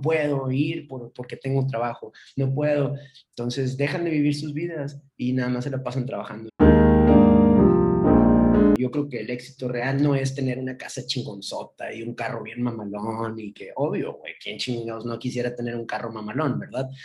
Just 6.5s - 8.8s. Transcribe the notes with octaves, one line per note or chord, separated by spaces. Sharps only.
D#2 D#3 G#3
G#2 D#3 A#3 D4
C2 C3 F3
A#1 A#2 G#3 C4 D#4
D3 G#3